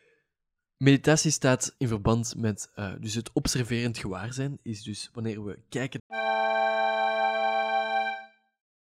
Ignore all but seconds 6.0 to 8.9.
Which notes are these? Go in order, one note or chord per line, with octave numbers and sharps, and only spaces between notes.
A3 G5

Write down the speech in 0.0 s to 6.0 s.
Meditatie staat in verband met uh, dus het observerend gewaarzijn, is dus wanneer we kijken